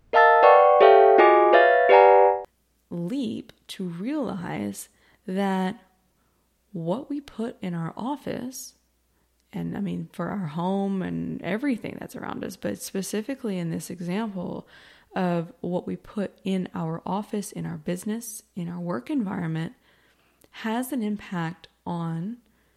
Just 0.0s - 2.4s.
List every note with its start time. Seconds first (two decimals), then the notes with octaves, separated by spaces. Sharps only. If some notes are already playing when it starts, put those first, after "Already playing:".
0.13 A#4 D#5 F5 A5 E6 A6
0.43 B4 D5 F#5 G5 C#6
0.81 G4 A4 C#5 E5 F5 G5
1.18 F4 F#4 G#4 D#5 G#5 D6
1.53 B4 C#5 E5 F5 A6
1.89 G4 B4 D5 F#5 G#5 A#5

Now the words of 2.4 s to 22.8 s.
leap to realize that what we put in our office and I mean for our home and everything that's around us, but specifically in this example of what we put in our office, in our business, in our work environment has an impact on